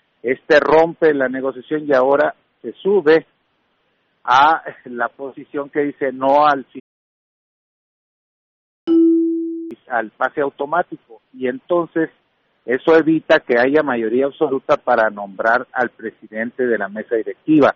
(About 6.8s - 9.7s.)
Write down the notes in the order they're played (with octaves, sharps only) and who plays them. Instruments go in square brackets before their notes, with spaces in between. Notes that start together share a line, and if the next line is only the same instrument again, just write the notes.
[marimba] E4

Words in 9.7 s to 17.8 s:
al pase automático y entonces eso evita que haya mayoría absoluta para nombrar al presidente de la mesa directiva.